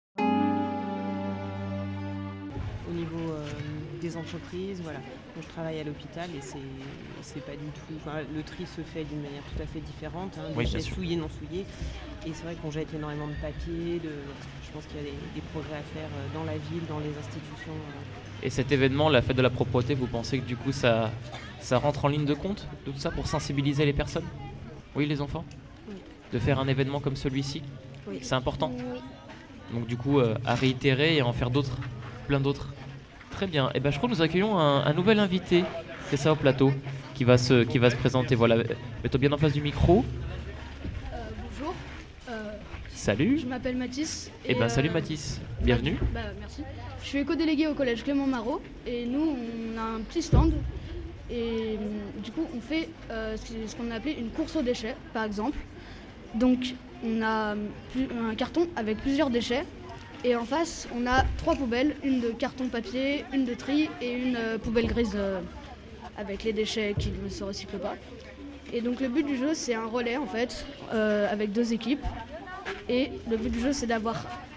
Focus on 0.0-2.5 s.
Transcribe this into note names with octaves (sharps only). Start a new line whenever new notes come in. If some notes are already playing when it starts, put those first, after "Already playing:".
G2 G3 A3 C4 D4 G#4